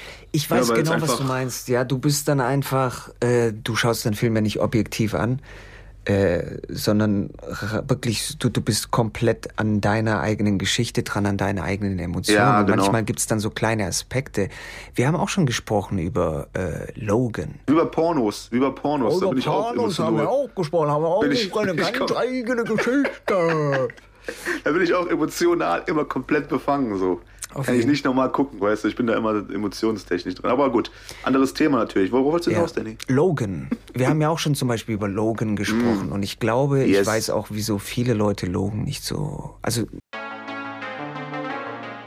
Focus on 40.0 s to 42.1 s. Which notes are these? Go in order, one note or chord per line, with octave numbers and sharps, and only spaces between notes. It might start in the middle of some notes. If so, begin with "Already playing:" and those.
A2 C#4
A2
A2 C#4
A2
G#3 C4
D3
D3 C4
D3 C4
C4
A#2 C#4
A#2
G#3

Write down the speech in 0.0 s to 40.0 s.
Ich weiß Ja, genau, was du meinst. Ja, du bist dann einfach, äh, du schaust den Film ja nicht objektiv an, äh, sondern wirklich, du, du bist komplett an deiner eigenen Geschichte dran, an deine eigenen Emotionen. Ja, Und genau. manchmal gibt's dann so kleine Aspekte. Wir haben auch schon gesprochen über äh, Logan. Bei Pornos, bei Pornos, da bin ich auch emotional. auch gesprochen, haben wir auch ich ganz eigene Geschichte. Da bin ich auch emotional immer komplett befangen, so. Auf Kann ich jeden. nicht nochmal gucken, weißt du, ich bin da immer emotionstechnisch drin. Aber gut, anderes Thema natürlich. Worauf wolltest du Ja. hinaus, Danny? Logan. Wir haben ja auch schon zum Beispiel über Logan gesprochen und ich glaube, ich Mm. Yes. weiß auch, wieso viele Leute Logan nicht so, also